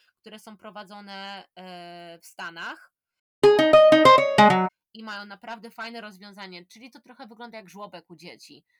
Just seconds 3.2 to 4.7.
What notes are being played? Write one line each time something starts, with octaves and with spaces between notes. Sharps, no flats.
G#4
D#4
D#5
D#4
C5
C#5
G#3
F#3